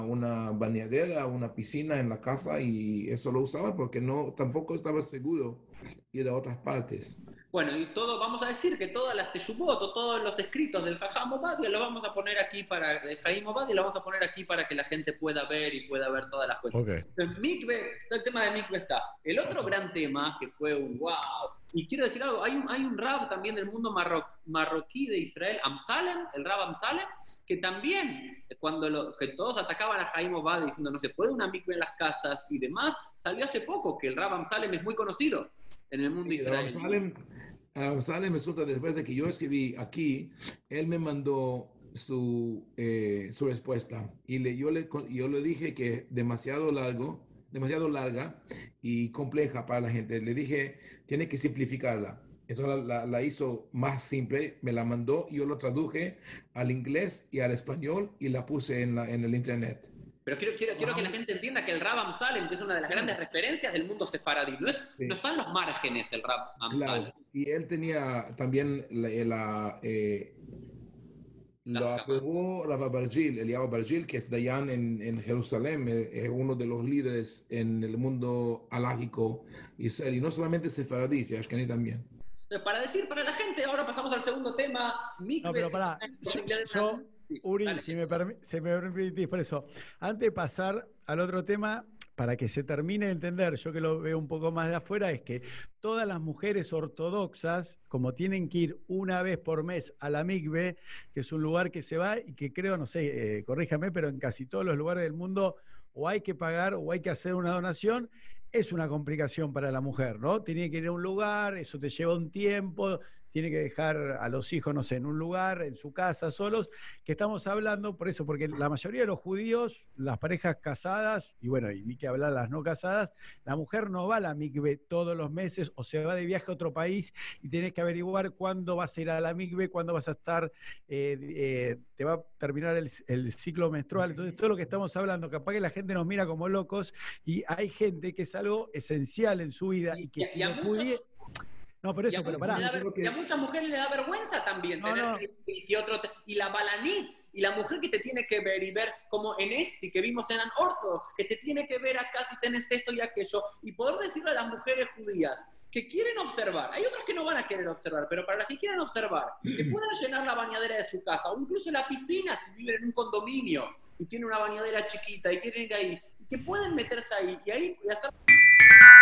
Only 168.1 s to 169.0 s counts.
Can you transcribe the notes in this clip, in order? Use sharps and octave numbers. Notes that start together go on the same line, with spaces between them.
B6 D7
A6 C#7
G6 B6
F#6 A6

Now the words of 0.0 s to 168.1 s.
una bañadera, una piscina en la casa y eso lo usaban porque no, tampoco estaba seguro ir a otras partes. Bueno, y todo, vamos a decir que todas las Teshubot o todos los escritos del Jajam Obadia lo vamos a poner aquí para, de Jaim Obadia lo vamos a poner aquí para que la gente pueda ver y pueda ver todas las cosas. El Mikve, el tema de Mikve está. El otro gran tema que fue un wow, y quiero decir algo, hay un, hay un rab también del mundo marroquí de Israel, Amsalem, el rab Amsalem, que también, cuando lo, que todos atacaban a Jaim Obadia diciendo no se puede una mikve en las casas y demás, salió hace poco que el rab Amsalem es muy conocido en el mundo israelí. Salem resulta después de que yo escribí aquí, él me mandó su, eh, su respuesta y le, yo, le, yo le dije que demasiado largo, demasiado larga y compleja para la gente. Le dije, tiene que simplificarla. Eso la, la, hizo más simple, me la mandó, yo lo traduje al inglés y al español y la puse en, la, en el internet. Pero quiero, quiero, quiero que la gente entienda que el Rab Amsalem, que es una de las grandes referencias del mundo sefaradí, no, es, no está en los márgenes el Rab Amsalem. Y él tenía también la, eh, lo aprobó Rabba Bargil, Eliab Bargil, que es Dayan en, en Jerusalén, eh, es uno de los líderes en el mundo alágico israelí, no solamente sefaradí, sino Ashkeni también. Para decir para la gente, ahora pasamos al segundo tema. no, pero para, yo, Uri, si me, se me permitís, por eso, antes de pasar al otro tema, para que se termine de entender, yo que lo veo un poco más de afuera, es que todas las mujeres ortodoxas, como tienen que ir una vez por mes a la Migbe, que es un lugar que se va y que creo, no sé, eh, corríjame, pero en casi todos los lugares del mundo o hay que pagar o hay que hacer una donación, es una complicación para la mujer, ¿no? Tiene que ir a un lugar, eso te lleva un tiempo, tiene que dejar a los hijos, no sé, en un lugar, en su casa, solos, que estamos hablando, por eso, porque la mayoría de los judíos, las parejas casadas, y bueno, y ni que hablar las no casadas, la mujer no va a la mikve todos los meses o se va de viaje a otro país y tienes que averiguar cuándo vas a ir a la mikve, cuándo vas a estar, eh, eh, te va a terminar el, ciclo menstrual. Entonces, todo lo que estamos hablando, capaz que la gente nos mira como locos y hay gente que es algo esencial en su vida y que si no pudiera no, pero eso, pero pará. Y a muchas mujeres les da vergüenza también tener Y, otro, y la balanit, y la mujer que te tiene que ver y ver como en este que vimos en Orthodox, que te tiene que ver acá si tenés esto y aquello, y poder decirle a las mujeres judías que quieren observar, hay otras que no van a querer observar, pero para las que quieren observar, que puedan llenar la bañadera de su casa, o incluso la piscina si viven en un condominio y tienen una bañadera chiquita y quieren ir ahí, que pueden meterse ahí y ahí y hacer